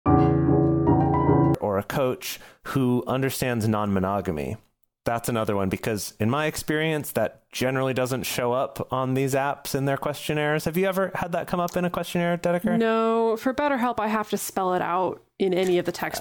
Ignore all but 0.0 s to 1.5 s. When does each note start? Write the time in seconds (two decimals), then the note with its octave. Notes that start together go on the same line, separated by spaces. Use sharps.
0.06 E2 C#3 E3 D6
0.47 E2 C#3 E3
0.87 E2 C#3 E3 A#5
1.00 G5
1.14 B5
1.26 E2 C#3 E3 A#5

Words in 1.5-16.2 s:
or a coach who understands non monogamy, that's another one because in my experience, that generally doesn't show up on these apps in their questionnaires. Have you ever had that come up in a questionnaire, Dedeker? No, for BetterHelp, I have to spell it out in any of the text